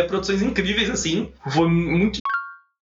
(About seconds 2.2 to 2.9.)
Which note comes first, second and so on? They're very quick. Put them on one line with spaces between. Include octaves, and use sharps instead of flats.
C#6 G6 F6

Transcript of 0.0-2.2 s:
produções incríveis, assim. Foi muito